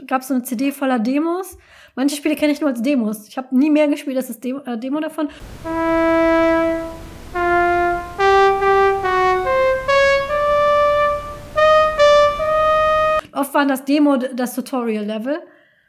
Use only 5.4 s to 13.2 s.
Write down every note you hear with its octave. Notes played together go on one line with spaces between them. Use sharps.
E4
F4
G4
G4
F#4
C5
C#5
D5
D#5
D5
D#5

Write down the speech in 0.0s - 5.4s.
Gab es so eine CD voller Demos. Manche Spiele kenne ich nur als Demos. Ich habe nie mehr gespielt als das Demo, äh, Demo davon.